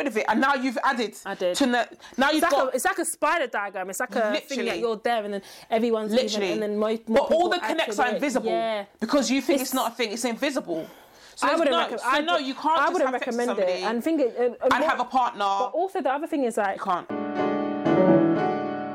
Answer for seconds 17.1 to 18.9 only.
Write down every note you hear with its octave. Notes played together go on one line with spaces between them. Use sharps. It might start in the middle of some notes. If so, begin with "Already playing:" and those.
Already playing: A2 G#3 D4 F#4
A2 G#3 D4 F#4
A2 E3 G#3 D4 F#4
F#3
E3
A2 G#3 D4 F#4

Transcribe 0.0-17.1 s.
rid of it. And now you've added. Added. To the, now you've it's like, got. a, it's like a spider diagram. It's like a thing Literally. that you're there and then everyone's Literally. leaving and then most but all the connects are invisible Yeah. because you think it's, It's- not a thing. It's invisible. So I wouldn't no, recommend. so I no, you can't. I wouldn't recommend it. And think it. And, uh, and have a partner. But also, the other thing is like, can't.